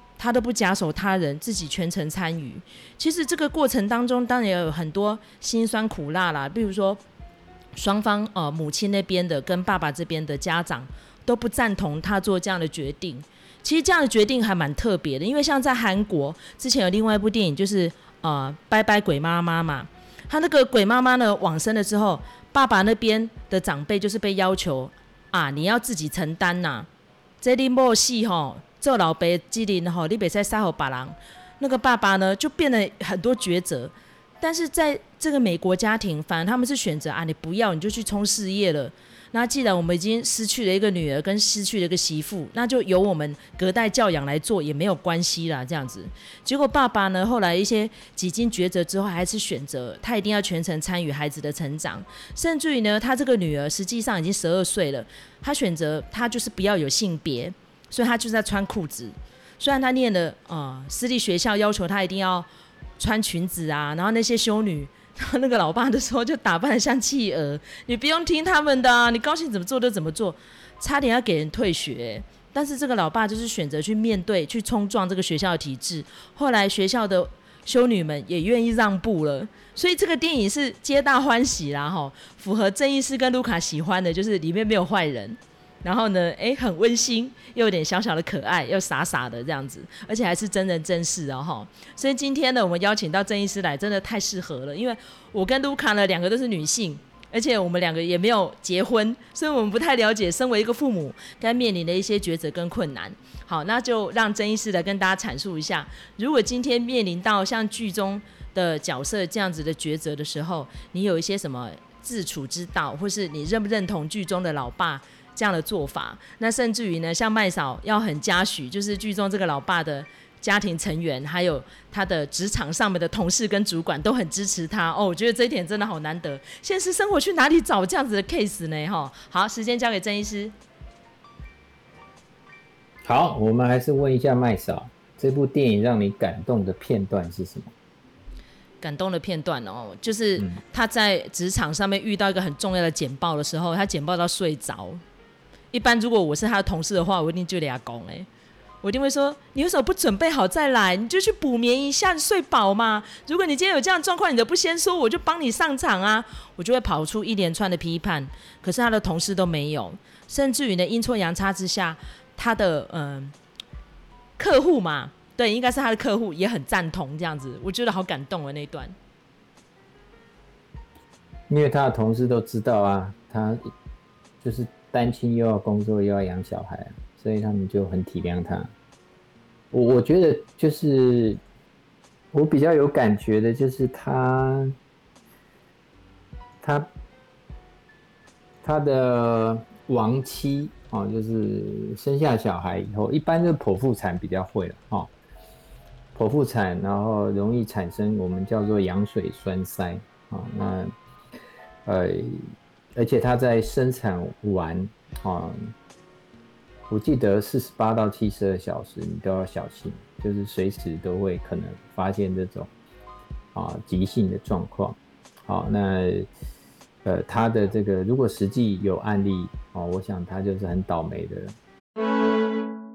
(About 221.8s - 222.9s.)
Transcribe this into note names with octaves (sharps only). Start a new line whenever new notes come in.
A3 C#4 B4